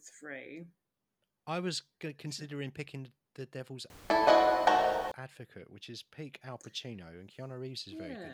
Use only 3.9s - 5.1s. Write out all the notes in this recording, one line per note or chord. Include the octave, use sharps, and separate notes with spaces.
E4 A4
C4 E4 F#4 D#5 F#5
D#3 A3 F#4 C5 A#5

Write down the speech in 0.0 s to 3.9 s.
three. I was considering picking The Devil's